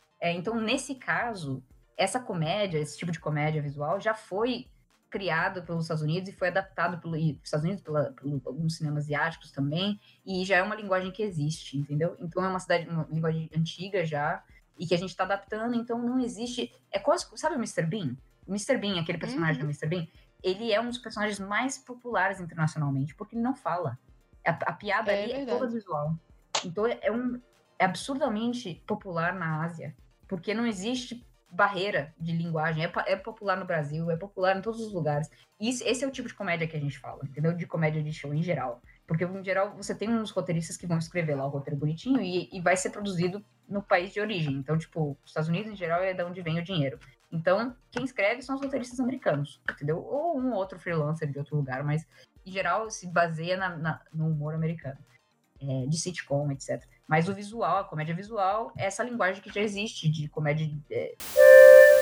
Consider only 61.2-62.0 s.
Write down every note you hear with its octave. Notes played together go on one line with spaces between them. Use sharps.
C5 D5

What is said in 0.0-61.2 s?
É, então, nesse caso, essa comédia, esse tipo de comédia visual, já foi criado pelos Estados Unidos e foi adaptado pelos Estados Unidos, pela, por alguns cinemas asiáticos também, e já é uma linguagem que existe, entendeu? Então é uma cidade, uma linguagem antiga já, e que a gente está adaptando, então não existe. É quase. Sabe o Mr. Bean? O Mr. Bean, aquele personagem uhum. do Mr. Bean, ele é um dos personagens mais populares internacionalmente, porque ele não fala. A, a piada é ali verdade. é toda visual. Então é, um, é absurdamente popular na Ásia, porque não existe barreira de linguagem. É, é, popular no Brasil, é popular em todos os lugares. E esse é o tipo de comédia que a gente fala, entendeu? De comédia de show em geral. Porque, em geral, você tem uns roteiristas que vão escrever lá o roteiro bonitinho e, e vai ser produzido no país de origem. Então, tipo, os Estados Unidos, em geral, é de onde vem o dinheiro. Então, quem escreve são os roteiristas americanos, entendeu? Ou um outro freelancer de outro lugar, mas, em geral, se baseia na, na, no humor americano é, de sitcom, etc. Mas o visual, a comédia visual, é essa linguagem que já existe de comédia é,